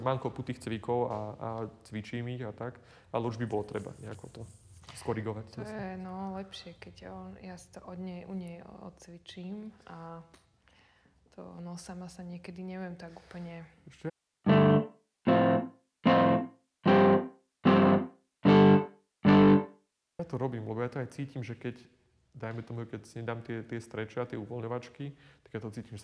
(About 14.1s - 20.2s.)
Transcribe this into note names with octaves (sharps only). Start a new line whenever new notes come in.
G2 D3 A3 D4
A2 F3 C4 F4
A2 F3 C4 F4
G2 F3 C4 G4
G2 F3 C4 G4
G2 D3 G3 D4 A4
G2 D3 G3 D4 A4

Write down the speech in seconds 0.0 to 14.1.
mám kopu tých cvikov a, a cvičím ich a tak, ale už by bolo treba nejako to skorigovať. To je no, lepšie, keď on, ja si to od nej, u nej odcvičím a to no, sama sa niekedy neviem tak úplne... Ešte